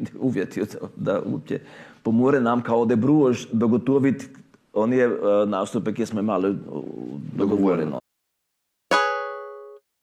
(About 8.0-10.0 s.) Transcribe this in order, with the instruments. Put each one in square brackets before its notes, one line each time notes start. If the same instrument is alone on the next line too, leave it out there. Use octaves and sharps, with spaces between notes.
[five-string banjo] G#4 B4 C#5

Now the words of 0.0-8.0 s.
uvjeti da uopće pomore nam kao de Bruož dogotoviti on je uh, nastupe ki smo imali uh, dogovoreno.